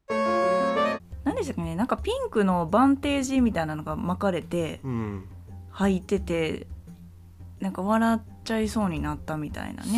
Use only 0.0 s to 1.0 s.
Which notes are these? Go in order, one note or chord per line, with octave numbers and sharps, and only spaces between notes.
A3 C#5
F4
F#3
C4
A3 D5
D#5